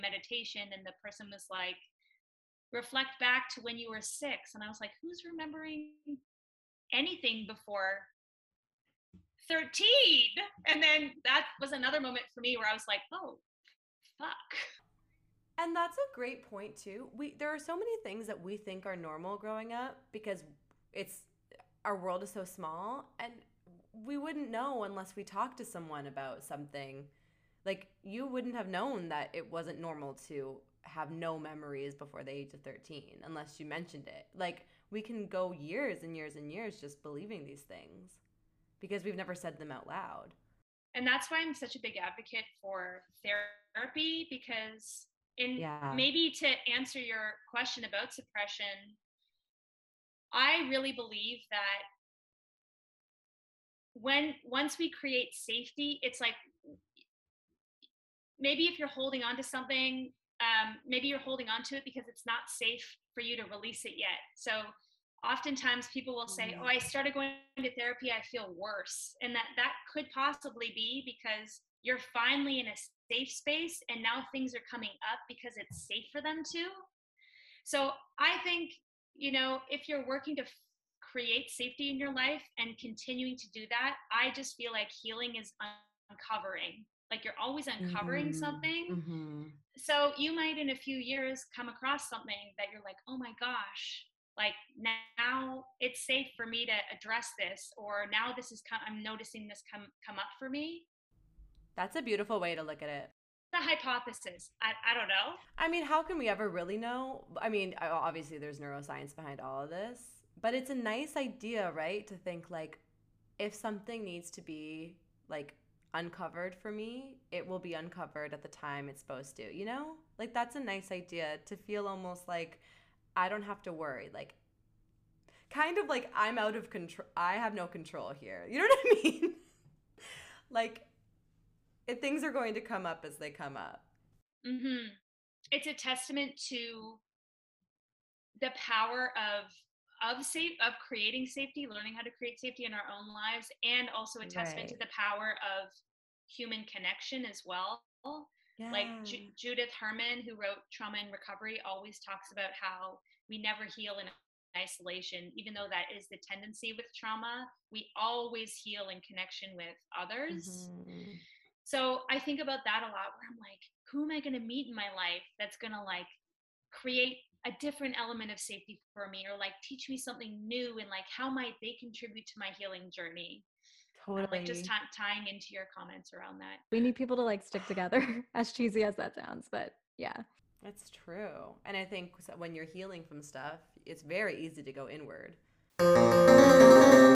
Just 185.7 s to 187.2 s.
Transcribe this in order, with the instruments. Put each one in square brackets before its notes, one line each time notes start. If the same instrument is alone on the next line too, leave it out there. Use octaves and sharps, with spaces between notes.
[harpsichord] F3
A#2
F3
A#2 C4
C#4
F3
C4
C3 A#3
C4
D#3
C#4
C3 C4